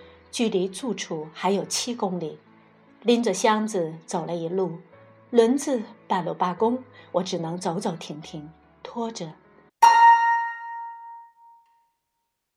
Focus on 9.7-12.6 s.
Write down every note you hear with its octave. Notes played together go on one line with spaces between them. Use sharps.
A#5 F6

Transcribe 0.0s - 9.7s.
距离住处还有七公里，拎着箱子走了一路，轮子半路罢工，我只能走走停停，拖着，